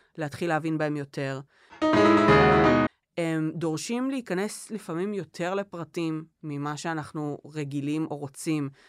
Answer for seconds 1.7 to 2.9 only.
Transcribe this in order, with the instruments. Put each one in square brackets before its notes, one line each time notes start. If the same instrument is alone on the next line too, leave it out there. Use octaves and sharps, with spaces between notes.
[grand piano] D#4
A2 G#3 D#4
E4
E4
D#2 C#3 G#3 G#4
F#4
E4
B2 G#3 D#4